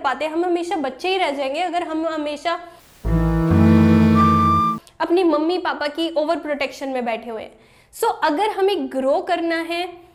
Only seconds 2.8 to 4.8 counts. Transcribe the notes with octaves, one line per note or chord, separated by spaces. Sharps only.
A1 D#3 E3
F#2 A3
D6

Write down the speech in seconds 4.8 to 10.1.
अपनी मम्मी पापा की ओवर प्रोटेक्शन में बैठे हुए हैं। सो so, अगर हमें ग्रो करना है